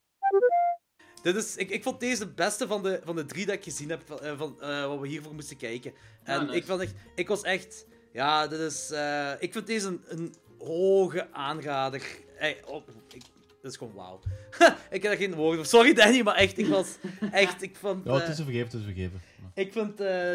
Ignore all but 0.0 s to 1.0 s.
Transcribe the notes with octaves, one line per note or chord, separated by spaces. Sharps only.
G5
G4
B4
F5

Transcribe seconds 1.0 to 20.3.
Dit is, ik, ik vond deze de beste van de, van de drie dat ik gezien heb, van, eh, van eh, wat we hiervoor moesten kijken. En nice. ik, vond echt, ik was echt... Ja, dit is... eh, ik vind deze een, een hoge aanrader. Eh, oh, ik, dit is gewoon wauw. ik heb er geen woorden voor. Sorry Danny, maar echt, ik was... Echt, ik vond... Ja, het eh, is vergeven, het is vergeven. ik vind eh,